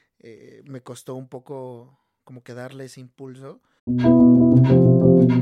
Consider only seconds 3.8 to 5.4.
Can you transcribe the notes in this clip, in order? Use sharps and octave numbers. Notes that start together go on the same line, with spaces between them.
B2
B3 E4
B2
B3 E4
C3
F3 C4 G4
C3
F3 C4 G4
B2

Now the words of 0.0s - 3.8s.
eh, me costó un poco como que darle ese impulso,